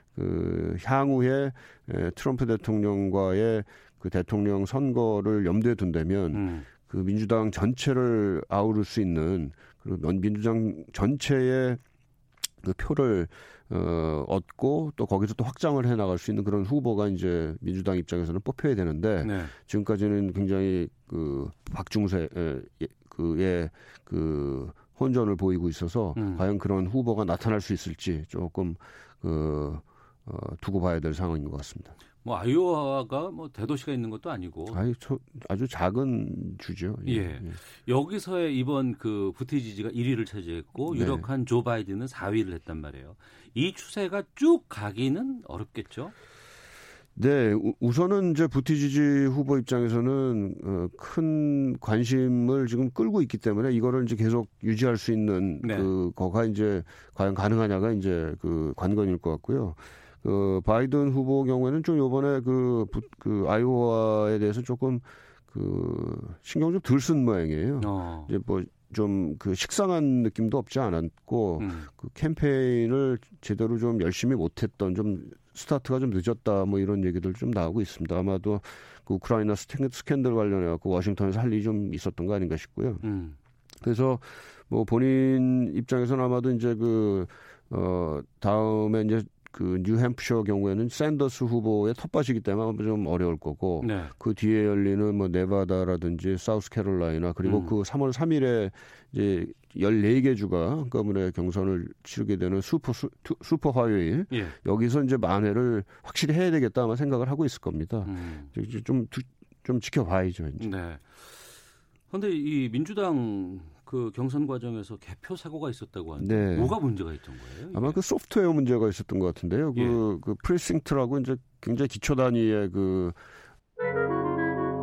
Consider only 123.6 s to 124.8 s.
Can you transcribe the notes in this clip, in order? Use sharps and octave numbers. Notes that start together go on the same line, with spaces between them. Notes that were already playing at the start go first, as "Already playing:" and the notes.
F2 C#3 F#3 A4 B4
G#4 A#4
E4 F#4
D#4 F4
E4
E4 F#4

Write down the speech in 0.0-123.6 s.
그 향후에 에, 트럼프 대통령과의 그 대통령 선거를 염두에 둔다면 음. 그 민주당 전체를 아우를 수 있는 그리고 민- 민주당 전체의 그 표를 어 얻고 또 거기서 또 확장을 해 나갈 수 있는 그런 후보가 이제 민주당 입장에서는 뽑혀야 되는데 네. 지금까지는 굉장히 그 박중세 에, 예, 그의 그 혼전을 보이고 있어서 음. 과연 그런 후보가 나타날 수 있을지 조금 그 어, 두고 봐야 될 상황인 것 같습니다. 뭐 아이오와가 뭐 대도시가 있는 것도 아니고 아주, 저- 아주 작은 주죠. 예. 여기서의 이번 그 부티 지지가 1위를 차지했고 네. 유력한 조 바이든은 4위를 했단 말이에요. 이 추세가 쭉 가기는 어렵겠죠. 네, 우- 우선은 이제 부티지지 후보 입장에서는 어, 큰 관심을 지금 끌고 있기 때문에 이거를 이제 계속 유지할 수 있는 네. 그 거가 이제 과연 가능하냐가 이제 그 관건일 것 같고요. 그 바이든 후보 경우에는 좀 요번에 그, 부- 그 아이오와에 대해서 조금 그 신경 좀 덜 쓴 모양이에요. 어. 이제 뭐 좀 그 식상한 느낌도 없지 않았고 음. 그 캠페인을 제대로 좀 열심히 못했던 좀 스타트가 좀 늦었다 뭐 이런 얘기들 좀 나오고 있습니다. 아마도 그 우크라이나 스캔- 스캔들 관련해 갖고 워싱턴에서 할 일이 좀 있었던 거 아닌가 싶고요. 음. 그래서 뭐 본인 입장에서는 아마도 이제 그, 어, 다음에 이제 그 뉴햄프셔 경우에는 샌더스 후보의 텃밭이기 때문에 아마 좀 어려울 거고 네. 그 뒤에 열리는 뭐 네바다라든지 사우스캐롤라이나 그리고 음. 그 3월 3일에 이제 14개 주가 한꺼번에 경선을 치르게 되는 슈퍼 수, 투- 슈퍼 화요일 예. 여기서 이제 만회를 확실히 해야 되겠다 아마 생각을 하고 있을 겁니다. 음. 이제 좀, 지켜봐야죠. 이제. 네. 그런데 이 민주당 그 경선 과정에서 개표 사고가 있었다고 하는데 네. 뭐가 문제가 있던 거예요? 이게? 아마 그 소프트웨어 문제가 있었던 것 같은데요. 그, 예. 그 precinct라고 이제 굉장히 기초 단위의 그,